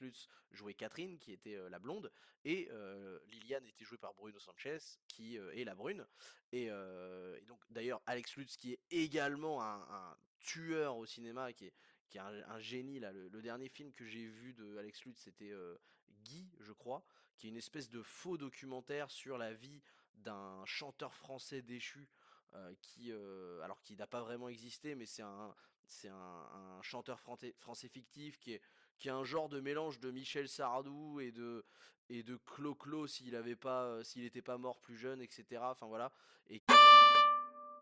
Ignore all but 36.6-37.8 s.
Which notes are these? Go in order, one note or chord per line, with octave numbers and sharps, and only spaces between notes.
D5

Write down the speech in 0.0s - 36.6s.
Lutz jouait Catherine qui était euh, la blonde et euh, Liliane était jouée par Bruno Sanchez qui euh, est la brune. Et, donc d'ailleurs Alex Lutz qui est également un, tueur au cinéma qui est qui est un, génie là. Le, dernier film que j'ai vu de Alex Lutz, c'était Guy, je crois, qui est une espèce de faux documentaire sur la vie d'un chanteur français déchu. qui, alors qui n'a pas vraiment existé, mais c'est un, c'est un, chanteur français, français fictif qui est, qui est un genre de mélange de Michel Sardou et de et de Clo-Clo s'il pas s'il n'était pas mort plus jeune etc enfin voilà et